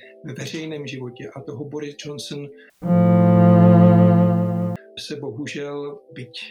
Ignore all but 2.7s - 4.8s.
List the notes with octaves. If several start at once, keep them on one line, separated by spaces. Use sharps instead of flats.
A2 F3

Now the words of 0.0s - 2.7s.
ve veřejném životě. A toho Boris Johnson